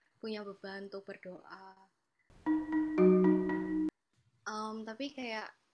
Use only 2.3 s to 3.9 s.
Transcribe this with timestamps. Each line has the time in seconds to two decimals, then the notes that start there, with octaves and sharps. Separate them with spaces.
2.46 D#4
2.72 D#4
2.98 F#3 F#4
3.24 D#4
3.49 D#4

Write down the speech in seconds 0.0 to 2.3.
punya beban untuk berdoa.